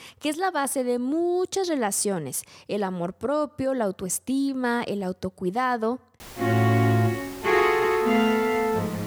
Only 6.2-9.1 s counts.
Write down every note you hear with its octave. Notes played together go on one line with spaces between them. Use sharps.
A2 C#4 F4 F#4
F4 F#4 G#4 A4
A3 B3 F5
G#2 F3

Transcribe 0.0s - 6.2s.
que es la base de muchas relaciones, el amor propio, la autoestima, el autocuidado.